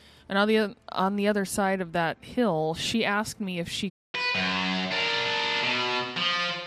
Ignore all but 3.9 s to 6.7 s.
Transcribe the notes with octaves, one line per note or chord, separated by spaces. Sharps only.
B4
F#2
D4 A#4
B2
F3